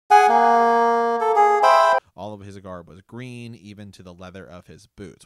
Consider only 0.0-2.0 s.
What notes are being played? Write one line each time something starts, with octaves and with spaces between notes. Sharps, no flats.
G#4 F#5 G#5
A#3
A4
G#4
C5 E5 G5 B5